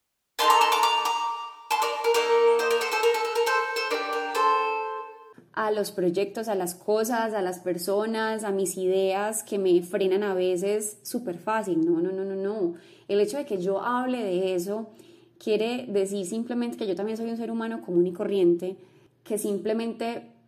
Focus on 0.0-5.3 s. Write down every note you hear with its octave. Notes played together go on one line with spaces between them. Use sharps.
A#3 D#4 A4 A5 C6
A#5 D6
A5 C6
A#5 D6
A#5 D6
A#5 D6
A5 C6
A#4 D5
A#4
A#3 D#4 A4 A#4 D5
C5 D#5
A#4 D5
A4 C5
A4 C5
A#4
A4
A4
A#4
A4 C5
A4 C5
D4 G4 A#4 D5
A#4
A4 C5